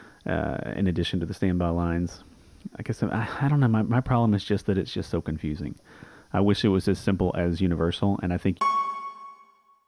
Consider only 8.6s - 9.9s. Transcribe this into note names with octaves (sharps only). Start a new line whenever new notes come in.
C#6